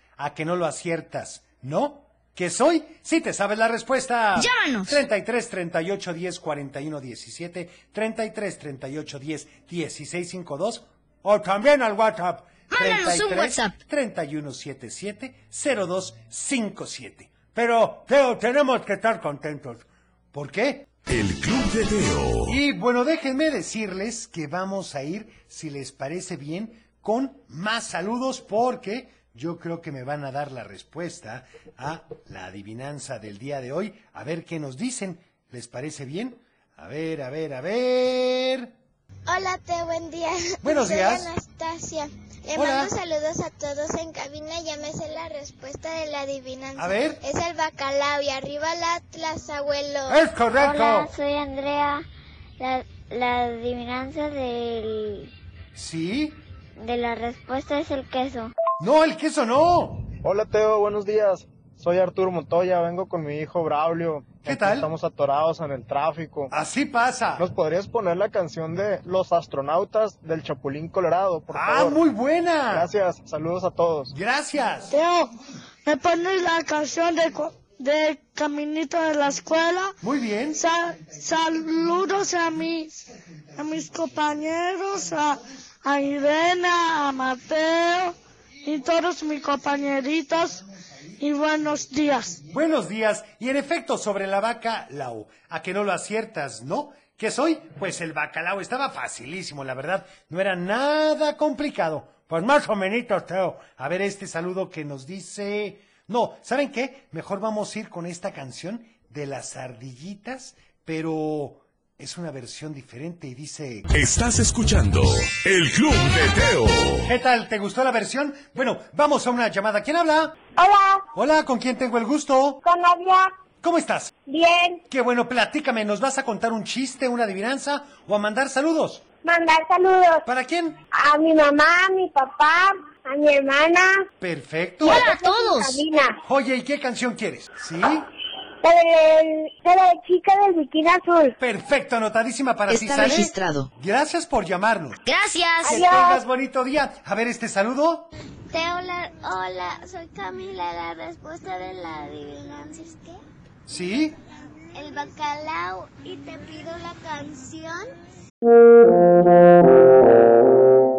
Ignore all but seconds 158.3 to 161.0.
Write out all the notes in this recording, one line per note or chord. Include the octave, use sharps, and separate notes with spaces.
A#3
F3
F3
C3
A#2
C3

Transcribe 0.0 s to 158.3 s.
A que no lo aciertas. ¿No? ¿Qué soy? Si te sabes la respuesta. Llámanos. 33 38 10 41 17, 33 38 10 16 52 o también al WhatsApp. Mándanos un 33 WhatsApp. 31 77 02 57. Pero, Teo, tenemos que estar contentos. ¿Por qué? El Club de Teo. Y bueno, déjenme decirles que vamos a ir, si les parece bien, con más saludos porque yo creo que me van a dar la respuesta a la adivinanza del día de hoy. A ver qué nos dicen. ¿Les parece bien? A ver, a ver, a ver. Hola, Teo, buen día. Buenos Soy días. Anastasia. Le Hola. mando saludos a todos en cabina. Ya me sé la respuesta de la adivinanza. A ver. Es el bacalao y arriba el Atlas, abuelo. Es correcto. Hola, soy Andrea. La, la adivinanza del, ¿Sí? de la respuesta es el queso. No, el queso no. Hola Teo, buenos días. Soy Arturo Montoya, vengo con mi hijo Braulio. ¿Qué Aquí tal? Estamos atorados en el tráfico. Así pasa. ¿Nos podrías poner la canción de Los astronautas del Chapulín Colorado, por Ah, favor? muy buena. Gracias, saludos a todos. Gracias. Teo, ¿me pones la canción de, de Caminito de la Escuela? Muy bien. Sa- saludos a mis, a mis compañeros, a, a Irene, a Mateo y todos mis compañeritos. Y buenos días. Buenos días. Y en efecto, sobre la vaca, la O. A que no lo aciertas, ¿no? ¿Qué soy? Pues el bacalao estaba facilísimo, la verdad. No era nada complicado. Pues más o menos, Teo. A ver este saludo que nos dice... No, ¿saben qué? Mejor vamos a ir con esta canción de las ardillitas, pero es una versión diferente y dice... Estás escuchando El Club de Teo. ¿Qué tal? ¿Te gustó la versión? Bueno, vamos a una llamada. ¿Quién habla? Hola. Hola, ¿con quién tengo el gusto? Con Nadia. ¿Cómo estás? Bien. Qué bueno, platícame, ¿nos vas a contar un chiste, una adivinanza o a mandar saludos? Mandar saludos. ¿Para quién? A mi mamá, a mi papá, a mi hermana. Perfecto. Hola a todos. Oye, ¿y qué canción quieres? ¿Sí? La de, la chica del bikini azul. Perfecto, anotadísima para ti, Está registrado. Gracias por llamarnos. Gracias. Que Adiós. tengas bonito día. A ver este saludo. Teo, la- hola, soy Camila. La respuesta de la adivinanza es que ¿Sí? el bacalao y te pido la canción